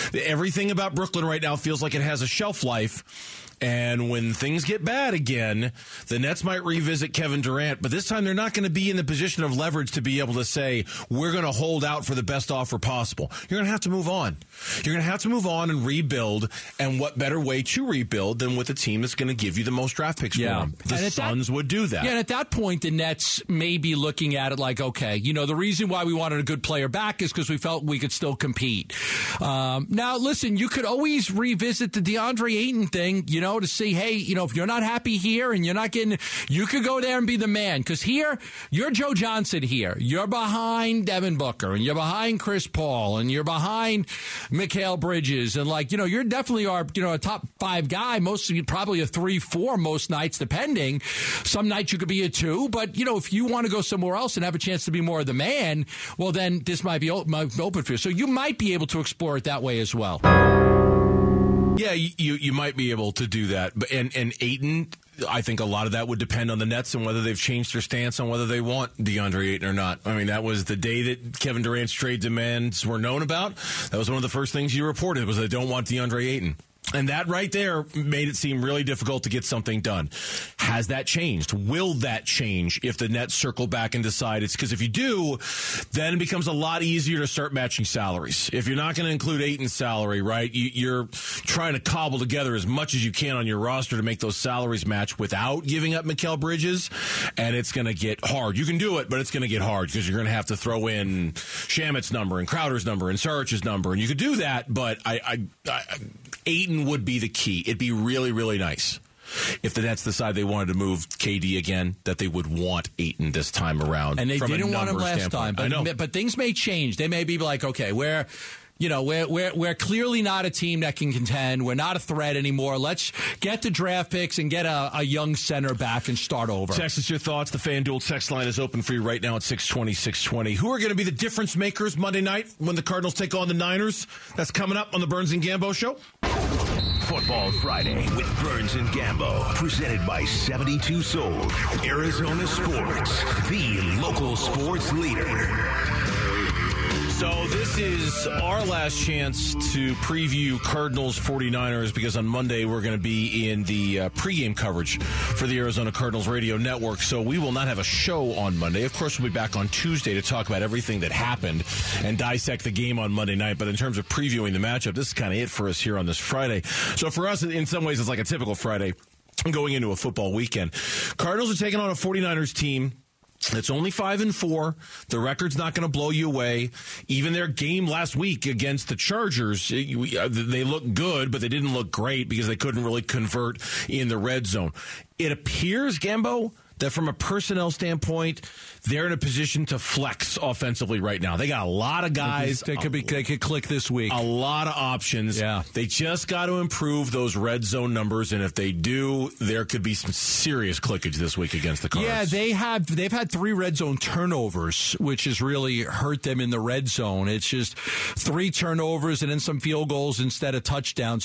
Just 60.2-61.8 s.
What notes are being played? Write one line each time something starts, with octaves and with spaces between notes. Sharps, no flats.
C2 F#2 G3 C4 D#6 G#6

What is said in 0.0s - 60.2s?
everything about Brooklyn right now feels like it has a shelf life. And when things get bad again, the Nets might revisit Kevin Durant, but this time they're not going to be in the position of leverage to be able to say, we're going to hold out for the best offer possible. You're going to have to move on. You're going to have to move on and rebuild. And what better way to rebuild than with a team that's going to give you the most draft picks Yeah. for them? The at that- Suns would do that. Yeah, and at that point, the Nets may be looking at it like, okay, you know, the reason why we wanted a good player back is because we felt we could still compete. Um, now, listen, you could always revisit the DeAndre Ayton thing, you know, to see, hey, you know, if you're not happy here and you're not getting, you could go there and be the man. Because here, you're Joe Johnson here. You're behind Devin Booker and you're behind Chris Paul and you're behind Mikal Bridges. And like, you know, you're definitely our, you know, a top five guy, most probably a three, four most nights, depending. Some nights you could be a two, but you know, if you want to go somewhere else and have a chance to be more of the man, well, then this might be open for you. So you might be able to explore it that way as well.